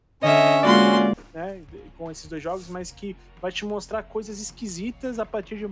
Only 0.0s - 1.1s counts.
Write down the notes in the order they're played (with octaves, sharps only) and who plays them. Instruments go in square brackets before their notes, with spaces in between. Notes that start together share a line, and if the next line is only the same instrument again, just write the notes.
[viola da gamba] D3 [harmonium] C#4 [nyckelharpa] C#5 E5 [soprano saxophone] D#5
[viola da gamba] G#3 A#3 F4 [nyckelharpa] F#4 C6 [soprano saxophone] D5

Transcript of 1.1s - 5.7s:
né? Com esses dois jogos, mas que vai te mostrar coisas esquisitas a partir de um